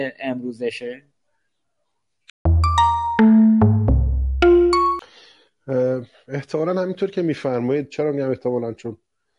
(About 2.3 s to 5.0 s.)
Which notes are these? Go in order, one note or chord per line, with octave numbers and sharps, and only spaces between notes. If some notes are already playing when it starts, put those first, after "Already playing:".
E2
D6
A#5
A3
G#2
C2
F4
C#6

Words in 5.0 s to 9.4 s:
احتمالا همینطور که میفرمایید. چرا میگم احتمالا؟ چون